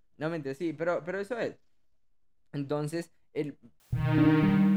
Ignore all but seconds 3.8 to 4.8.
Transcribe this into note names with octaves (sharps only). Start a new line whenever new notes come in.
B2 D#3
D4
G3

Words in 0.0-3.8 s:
No, mentira, sí, pero, pero eso es. Entonces, el,